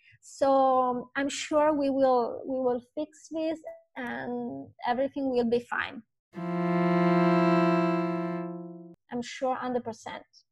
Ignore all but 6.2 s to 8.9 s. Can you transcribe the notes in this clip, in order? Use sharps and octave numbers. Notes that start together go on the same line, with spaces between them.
F3 E4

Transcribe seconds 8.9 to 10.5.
I'm sure 100%.